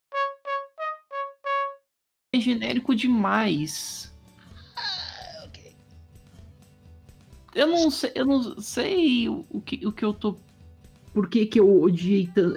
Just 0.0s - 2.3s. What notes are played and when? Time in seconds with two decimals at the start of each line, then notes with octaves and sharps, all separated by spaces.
0.14 C#5
0.46 C#5
0.79 D#5
1.12 C#5
1.45 C#5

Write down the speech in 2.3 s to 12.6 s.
é genérico demais. Eu não sei, eu não sei o, que, o que eu tô. Por que, que eu odiei tanto.